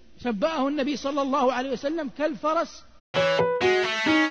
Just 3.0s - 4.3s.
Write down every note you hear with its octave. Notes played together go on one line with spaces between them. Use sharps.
E3 C#5
B4
G#3 F#4
A3
C#4 D#4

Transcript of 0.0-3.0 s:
شبهه النبي صلى الله عليه وسلم كالفرس